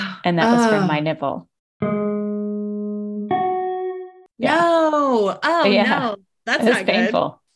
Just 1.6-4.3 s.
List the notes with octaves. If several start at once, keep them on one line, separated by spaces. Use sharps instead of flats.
G#3
F#4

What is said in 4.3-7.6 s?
Yeah. No. Oh, yeah. no. That's not painful.